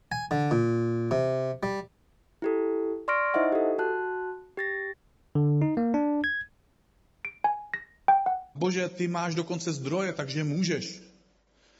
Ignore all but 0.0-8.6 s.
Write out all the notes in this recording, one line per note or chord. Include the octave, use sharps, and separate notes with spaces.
G#5
D3
A#2
C3
G3
E4 G4 A4
D5 C6 C#6 F6 A#6 D7
D#4 E4 C5 D#5 E5 F#5
G4 A4
F#4 A5 F#6
G4 A6 A#6
D3
D#4
A#3
D4
G#6
D7
G#5
A#6
G5
F#5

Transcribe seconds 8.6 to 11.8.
Bože, ty máš dokonce zdroje, takže můžeš.